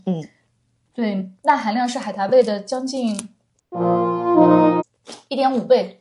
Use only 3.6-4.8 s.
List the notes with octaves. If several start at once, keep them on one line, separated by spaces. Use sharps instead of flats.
A#2 F3 F4
A#2 F3 D#4